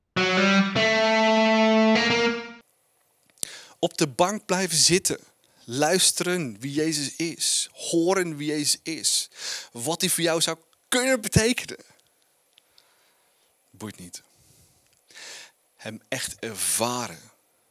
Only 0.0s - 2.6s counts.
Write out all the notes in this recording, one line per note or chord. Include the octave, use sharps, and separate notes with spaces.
F#3
G3
A3
A#3
A#3